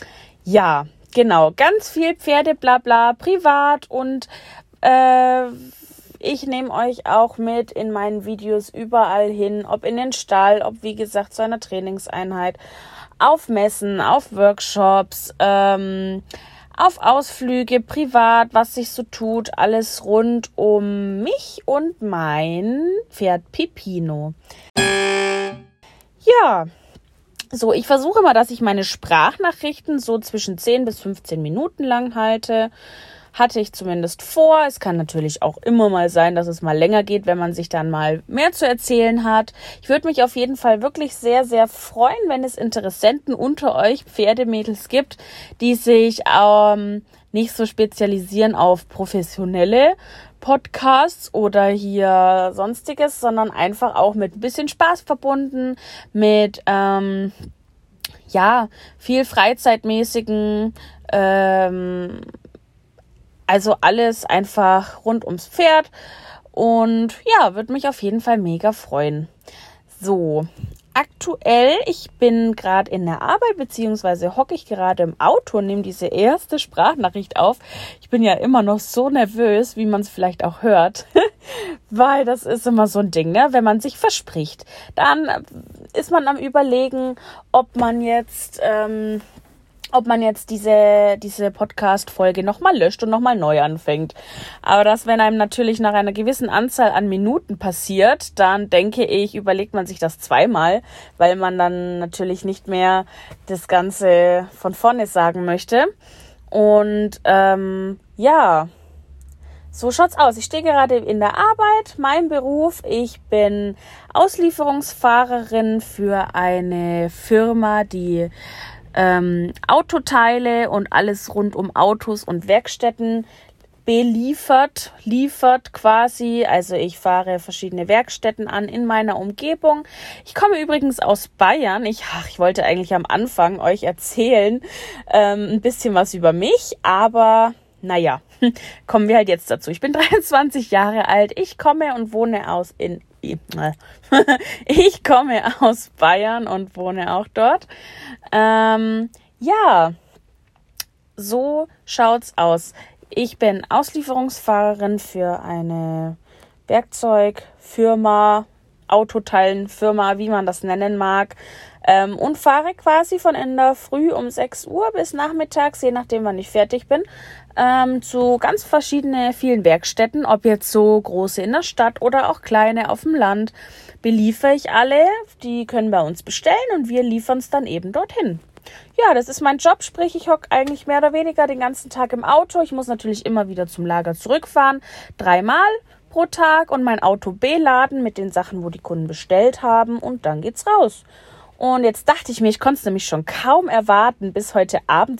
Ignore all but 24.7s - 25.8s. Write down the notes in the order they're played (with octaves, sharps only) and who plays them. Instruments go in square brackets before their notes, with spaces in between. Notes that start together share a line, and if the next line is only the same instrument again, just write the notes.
[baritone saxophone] G3 [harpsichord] G#5